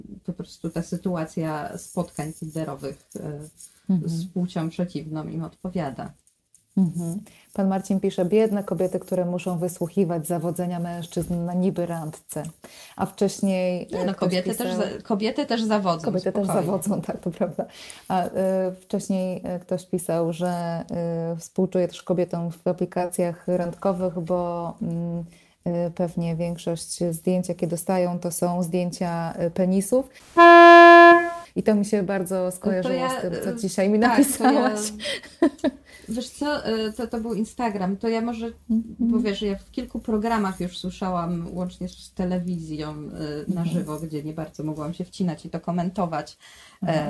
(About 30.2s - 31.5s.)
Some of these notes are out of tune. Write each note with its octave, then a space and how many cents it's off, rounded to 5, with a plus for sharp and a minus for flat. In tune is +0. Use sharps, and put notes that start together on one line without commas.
F4 -35